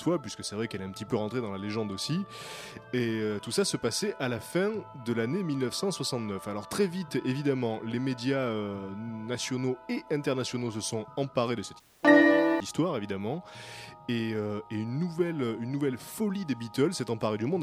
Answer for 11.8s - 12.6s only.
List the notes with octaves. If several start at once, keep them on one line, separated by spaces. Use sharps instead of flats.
E3 D4 A#6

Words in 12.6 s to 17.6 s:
histoire, évidemment. Et, euh, et une nouvelle, une nouvelle folie des Beatles s'est emparée du monde.